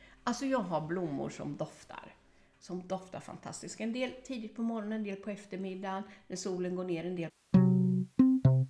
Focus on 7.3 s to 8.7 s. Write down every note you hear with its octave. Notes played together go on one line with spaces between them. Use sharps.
C3 F#3
C4
C3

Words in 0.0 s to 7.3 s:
Alltså jag har blommor som doftar. Som doftar fantastiskt. En del tidigt på morgonen, en del på eftermiddagen, när solen går ner, en del